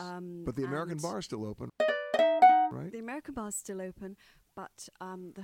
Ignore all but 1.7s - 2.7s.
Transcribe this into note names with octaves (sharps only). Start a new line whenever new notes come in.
D#5
B4 D5
D#5
D#4 E5
F#5
D#4